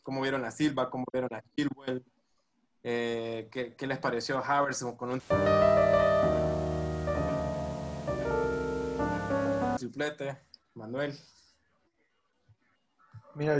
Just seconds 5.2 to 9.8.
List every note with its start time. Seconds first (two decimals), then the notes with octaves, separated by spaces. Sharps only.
5.30 G2 D#3 G3 D5
5.46 D#5
5.62 E5
5.77 D5
5.93 D5
6.00 D#5
6.23 D#2 D#3 F#3
7.07 D5
7.15 D2 C#3 F3 D#5
8.07 C2 C3 D#3 F#3 D5
8.25 A#4
8.30 A4
8.99 G#2 F3 D4
9.30 C#4
9.46 C#4
9.61 B3